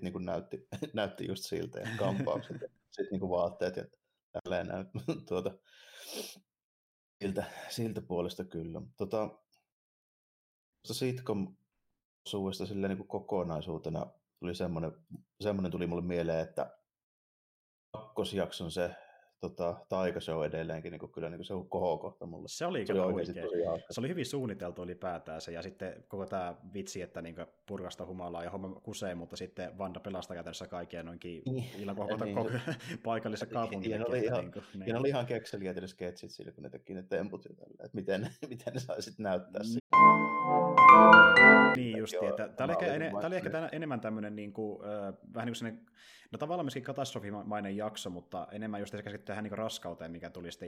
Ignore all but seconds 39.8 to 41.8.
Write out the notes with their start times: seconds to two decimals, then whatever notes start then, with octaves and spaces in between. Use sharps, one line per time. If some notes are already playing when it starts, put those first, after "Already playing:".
39.93 E3 A3 D4 C6
40.41 D3 F3 B3
40.78 C6
40.89 F3 A3 E4 B4 D6
41.13 F6
41.36 D3 A3 C4 G4 B4 B6